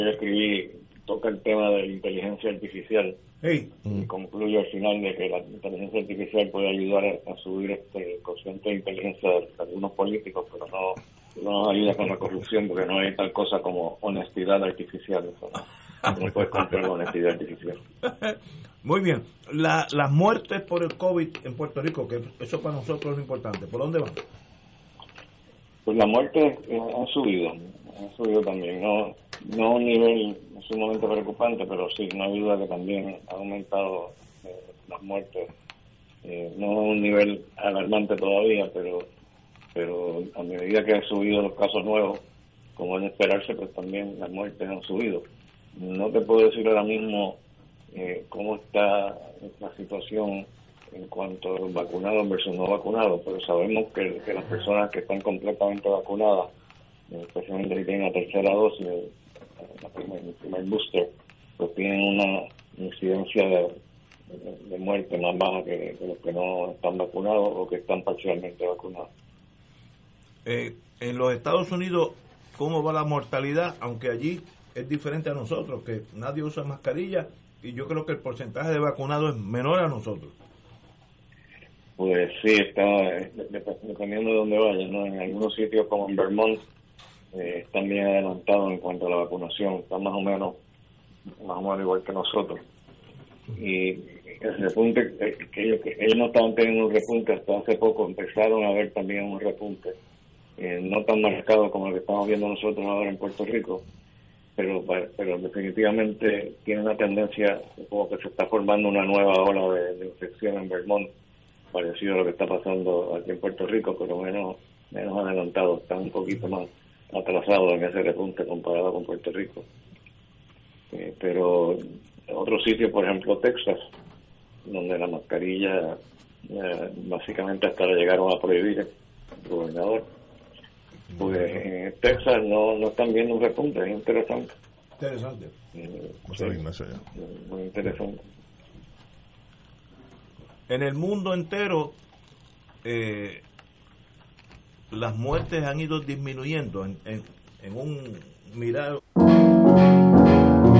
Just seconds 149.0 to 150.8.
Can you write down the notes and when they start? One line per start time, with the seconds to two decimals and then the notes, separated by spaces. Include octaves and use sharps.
149.16 F#2 E3 A#3 E4
149.65 F#2 C#3 F#3 C#4
150.13 E2 C#3 E3 A#3 C#4
150.63 A#2 F#3